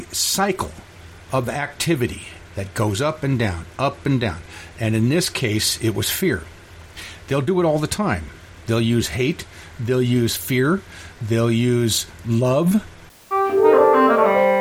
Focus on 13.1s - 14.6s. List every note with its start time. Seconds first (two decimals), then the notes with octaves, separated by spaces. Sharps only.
13.31 G4
13.50 G4
13.57 A4
13.63 D#4 A#4
13.71 C5
13.73 C4
13.78 D4 D5
13.94 C4
14.08 A#3 D#5
14.17 A3
14.21 G3 D5
14.34 C5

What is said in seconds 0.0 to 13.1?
cycle of activity that goes up and down, up and down. And in this case, it was fear. They'll do it all the time. They'll use hate, they'll use fear, they'll use love,